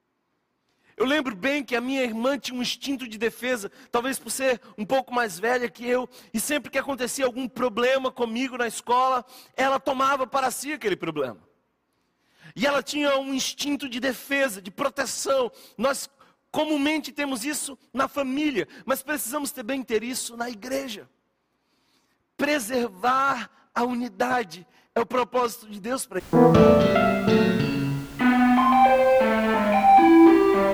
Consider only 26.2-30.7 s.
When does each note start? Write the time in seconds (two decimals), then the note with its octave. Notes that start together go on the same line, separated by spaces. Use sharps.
26.33 E3 A#3 B3
26.54 E2 A3 D5 E6
26.79 B2 G3
26.95 E5 F5
27.27 A#2 F#3 A3
27.59 C#3
28.21 B3
28.58 C6
28.72 G5
28.86 C5
29.20 A3
29.55 G#3
29.74 G5
29.99 E4
30.27 G4
30.54 G3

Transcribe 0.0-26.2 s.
Eu lembro bem que a minha irmã tinha um instinto de defesa, talvez por ser um pouco mais velha que eu, e sempre que acontecia algum problema comigo na escola, ela tomava para si aquele problema. E ela tinha um instinto de defesa, de proteção. Nós comumente temos isso na família, mas precisamos também ter isso na igreja preservar a unidade é o propósito de Deus para